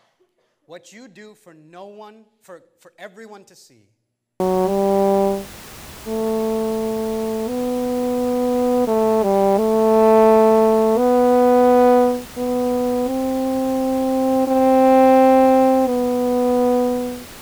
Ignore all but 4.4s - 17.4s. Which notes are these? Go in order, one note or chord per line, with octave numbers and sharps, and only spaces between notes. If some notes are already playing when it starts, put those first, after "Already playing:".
Already playing: F#3
G3
A3
B3
A3
G3
A3
B3
B3
C4
C4
B3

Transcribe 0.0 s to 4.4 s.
What you do for no one, for, for everyone to see,